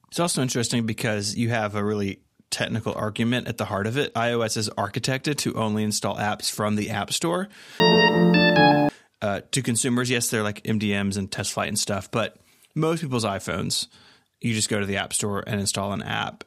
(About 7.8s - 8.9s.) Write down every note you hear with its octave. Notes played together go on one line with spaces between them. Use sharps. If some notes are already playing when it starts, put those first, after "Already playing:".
Already playing: F3 A3 D4 A#5
A3
F3
D4 A5
D3 G#5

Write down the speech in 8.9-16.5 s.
uh, to consumers, yes, they're like MDMs and TestFlight and stuff, but most people's iPhones, you just go to the App Store and install an app.